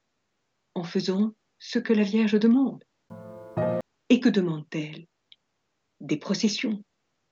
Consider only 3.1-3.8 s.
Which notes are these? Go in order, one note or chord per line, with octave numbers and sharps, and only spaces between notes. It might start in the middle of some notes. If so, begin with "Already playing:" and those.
Already playing: A2 F3
A#2 F3 D#5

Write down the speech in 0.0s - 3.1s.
En faisant ce que la Vierge demande.